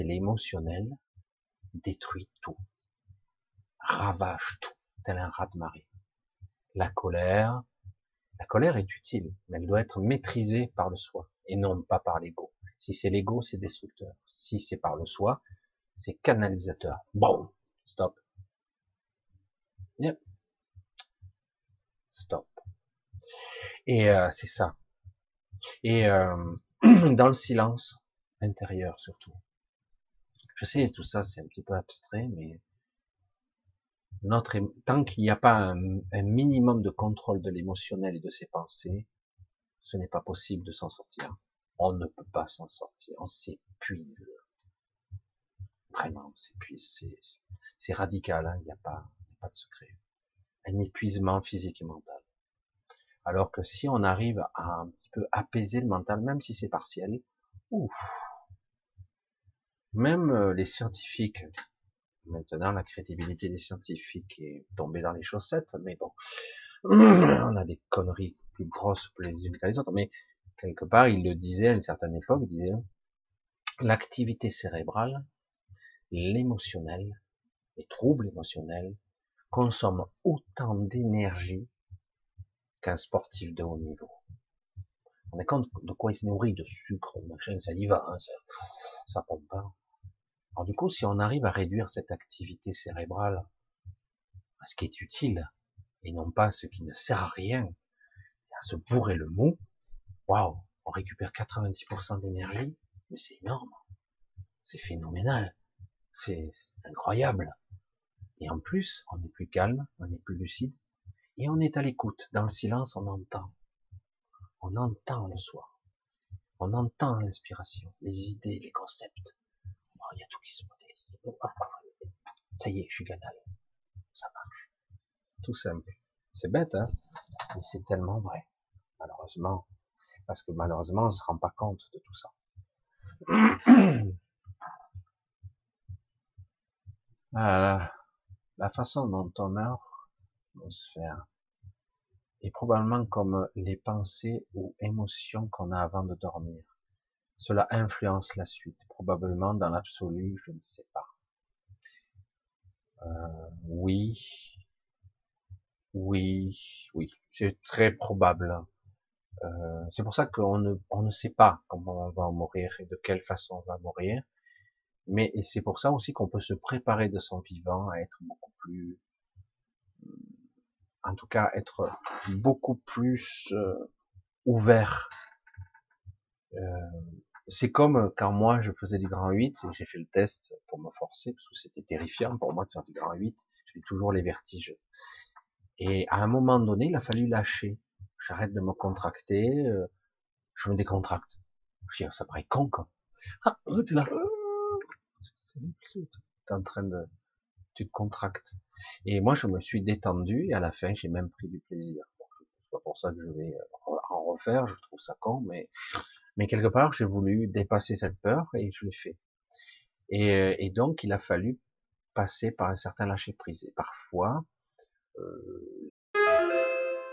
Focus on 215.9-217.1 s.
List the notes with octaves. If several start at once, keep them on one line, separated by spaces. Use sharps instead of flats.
G#4
E5
F4
C5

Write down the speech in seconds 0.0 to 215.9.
l'émotionnel détruisent tout, ravagent tout, tel un rat de marée. La colère, la colère est utile, mais elle doit être maîtrisée par le soi et non pas par l'ego. Si c'est l'ego, c'est destructeur. Si c'est par le soi, c'est canalisateur. Bon, stop. Yep. Stop. Et euh, c'est ça. Et euh, dans le silence intérieur surtout. Je sais, tout ça c'est un petit peu abstrait, mais notre, tant qu'il n'y a pas un, minimum de contrôle de l'émotionnel et de ses pensées, ce n'est pas possible de s'en sortir. On ne peut pas s'en sortir. On s'épuise. Vraiment, on s'épuise. C'est radical. Hein. Il n'y a pas, pas de secret. Un épuisement physique et mental. Alors que si on arrive à un petit peu apaiser le mental, même si c'est partiel, ouf, même euh, les scientifiques, maintenant la crédibilité des scientifiques est tombée dans les chaussettes, mais bon, on a des conneries plus grosses les unes que les autres, mais quelque part, il le disait à une certaine époque, il disait, l'activité cérébrale, l'émotionnel, les troubles émotionnels, consomment autant d'énergie qu'un sportif de haut niveau. On est compte de quoi il se nourrit de sucre, machin, ça y va, hein, ça, ça pompe pas. Alors du coup, si on arrive à réduire cette activité cérébrale à ce qui est utile, et non pas ce qui ne sert à rien, à se bourrer le mou, waouh, on récupère 90% d'énergie, mais c'est énorme, c'est phénoménal, c'est incroyable. Et en plus, on est plus calme, on est plus lucide, et on est à l'écoute. Dans le silence, on entend. On entend le soir. On entend l'inspiration, les idées, les concepts. Oh, il y a tout qui se modélise. Ça y est, je suis canal. Ça marche. Tout simple. C'est bête, hein Mais c'est tellement vrai. Malheureusement. Parce que malheureusement, on se rend pas compte de tout ça. Voilà. La façon dont on meurt. Et probablement comme les pensées ou émotions qu'on a avant de dormir. Cela influence la suite, probablement dans l'absolu, je ne sais pas. Euh, oui, oui, oui, c'est très probable. Euh, c'est pour ça qu'on ne, on ne sait pas comment on va mourir et de quelle façon on va mourir. Mais c'est pour ça aussi qu'on peut se préparer de son vivant à être beaucoup plus en tout cas être beaucoup plus euh, ouvert. Euh, c'est comme quand moi je faisais du grand 8 et j'ai fait le test pour me forcer parce que c'était terrifiant pour moi de faire du grand 8. J'ai toujours les vertiges. Et à un moment donné, il a fallu lâcher. J'arrête de me contracter, euh, je me décontracte. Je dis, ça paraît con quoi. Ah, tu là. T'es en train de, tu te contractes. Et moi, je me suis détendu et à la fin, j'ai même pris du plaisir. C'est pas pour ça que je vais en refaire, je trouve ça con, mais, mais quelque part, j'ai voulu dépasser cette peur et je l'ai fait. Et, et, donc, il a fallu passer par un certain lâcher prise. Et parfois, euh,